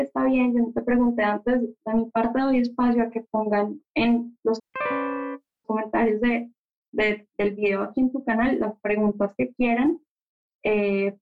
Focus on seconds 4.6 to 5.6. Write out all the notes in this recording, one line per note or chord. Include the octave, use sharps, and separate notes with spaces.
C#4 B4 C5 D5